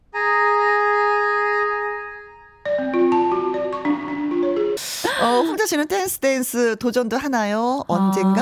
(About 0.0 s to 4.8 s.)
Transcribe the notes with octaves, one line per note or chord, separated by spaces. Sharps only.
G#4 G#5 A#5
D5
C4
F4
A5
F#4
D5
C#6
D4
D4
F4
C#5
G#4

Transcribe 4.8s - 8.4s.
어, 홍자 씨는 댄스 댄스 도전도 하나요? 언젠가?